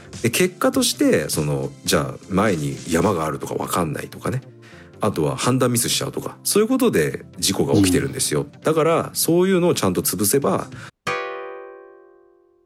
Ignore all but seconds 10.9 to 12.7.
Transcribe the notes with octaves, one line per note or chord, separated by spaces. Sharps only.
F4 G4 B4 C#5 D#5